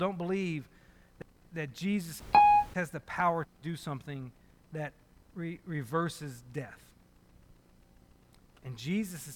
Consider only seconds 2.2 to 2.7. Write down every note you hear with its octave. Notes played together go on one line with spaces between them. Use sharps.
G#5